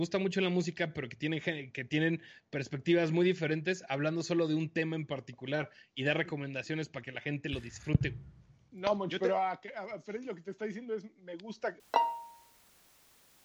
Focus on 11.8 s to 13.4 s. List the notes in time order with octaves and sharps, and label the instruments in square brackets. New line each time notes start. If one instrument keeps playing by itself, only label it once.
[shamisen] E5 A#5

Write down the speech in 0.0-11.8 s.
gusta mucho la música, pero que tienen, que tienen perspectivas muy diferentes, hablando solo de un tema en particular y dar recomendaciones para que la gente lo disfrute. No, Monch, te- pero a, a Freddy lo que te está diciendo es, me gusta,